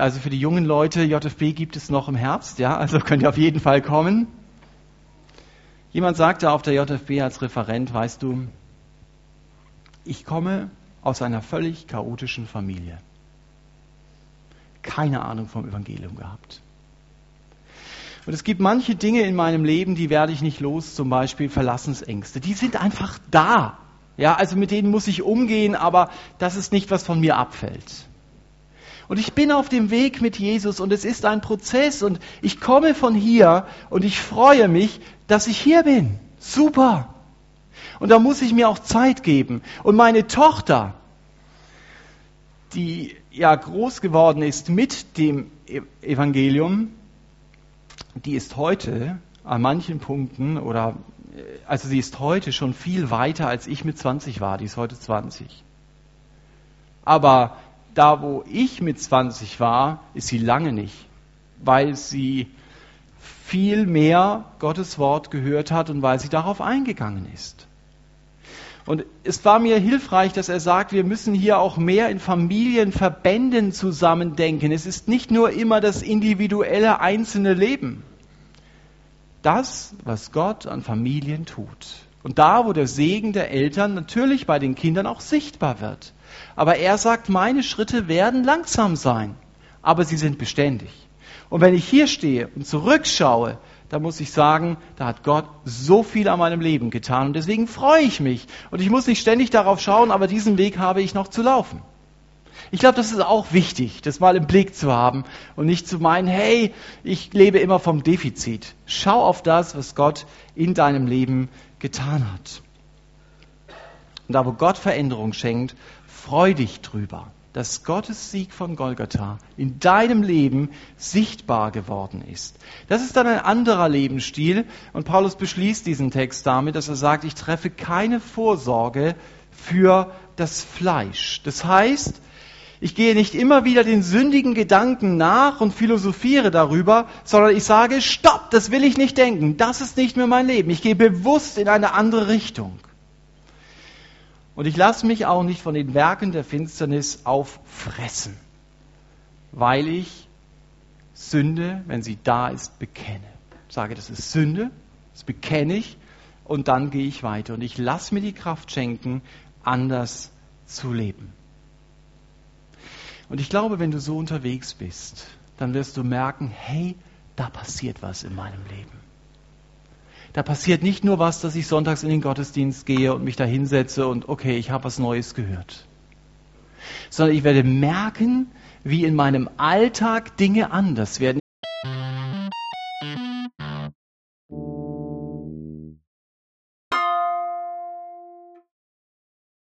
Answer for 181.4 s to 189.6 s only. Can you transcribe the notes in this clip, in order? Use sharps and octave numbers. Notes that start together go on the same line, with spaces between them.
E5
C3
G3
A#5
F#5
D3
B3
D2
D#2 D3
F4 C6 D#6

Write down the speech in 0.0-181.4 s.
Also für die jungen Leute, JFB gibt es noch im Herbst, ja, also könnt ihr auf jeden Fall kommen. Jemand sagte auf der JFB als Referent, weißt du, ich komme aus einer völlig chaotischen Familie. Keine Ahnung vom Evangelium gehabt. Und es gibt manche Dinge in meinem Leben, die werde ich nicht los, zum Beispiel Verlassensängste. Die sind einfach da. Ja, also mit denen muss ich umgehen, aber das ist nicht, was von mir abfällt. Und ich bin auf dem Weg mit Jesus und es ist ein Prozess und ich komme von hier und ich freue mich, dass ich hier bin. Super. Und da muss ich mir auch Zeit geben. Und meine Tochter, die ja groß geworden ist mit dem e- Evangelium, die ist heute an manchen Punkten oder also sie ist heute schon viel weiter, als ich mit 20 war. Die ist heute 20. Aber da, wo ich mit 20 war, ist sie lange nicht, weil sie viel mehr Gottes Wort gehört hat und weil sie darauf eingegangen ist. Und es war mir hilfreich, dass er sagt, wir müssen hier auch mehr in Familienverbänden zusammendenken. Es ist nicht nur immer das individuelle einzelne Leben das, was Gott an Familien tut. Und da, wo der Segen der Eltern natürlich bei den Kindern auch sichtbar wird. Aber er sagt, meine Schritte werden langsam sein, aber sie sind beständig. Und wenn ich hier stehe und zurückschaue, dann muss ich sagen, da hat Gott so viel an meinem Leben getan und deswegen freue ich mich. Und ich muss nicht ständig darauf schauen, aber diesen Weg habe ich noch zu laufen. Ich glaube, das ist auch wichtig, das mal im Blick zu haben und nicht zu meinen, hey, ich lebe immer vom Defizit. Schau auf das, was Gott in deinem Leben getan hat. Und da, wo Gott Veränderung schenkt, freu dich drüber, dass Gottes Sieg von Golgatha in deinem Leben sichtbar geworden ist. Das ist dann ein anderer Lebensstil und Paulus beschließt diesen Text damit, dass er sagt, ich treffe keine Vorsorge für das Fleisch. Das heißt, ich gehe nicht immer wieder den sündigen Gedanken nach und philosophiere darüber, sondern ich sage, stopp, das will ich nicht denken, das ist nicht mehr mein Leben. Ich gehe bewusst in eine andere Richtung. Und ich lasse mich auch nicht von den Werken der Finsternis auffressen, weil ich Sünde, wenn sie da ist, bekenne. Ich sage, das ist Sünde, das bekenne ich und dann gehe ich weiter. Und ich lasse mir die Kraft schenken, anders zu leben. Und ich glaube, wenn du so unterwegs bist, dann wirst du merken, hey, da passiert was in meinem Leben. Da passiert nicht nur was, dass ich sonntags in den Gottesdienst gehe und mich da hinsetze und okay, ich habe was Neues gehört. sondern ich werde merken, wie in meinem Alltag Dinge anders werden.